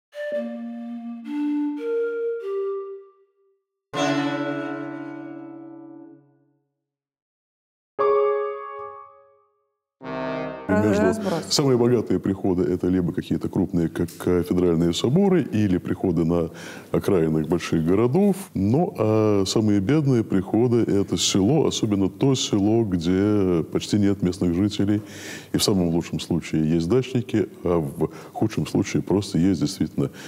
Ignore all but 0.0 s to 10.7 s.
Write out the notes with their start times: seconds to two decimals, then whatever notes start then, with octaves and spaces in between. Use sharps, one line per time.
0.14 D5
0.34 A#3
1.24 D4
1.78 A#4
2.41 G4
3.94 C#3 D4 E4
7.99 G#4 C#5 C#6 D6
10.02 C2 C3 D#3